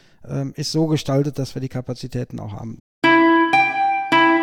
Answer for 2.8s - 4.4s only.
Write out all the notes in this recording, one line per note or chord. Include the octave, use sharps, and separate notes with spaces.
E4
G5
E4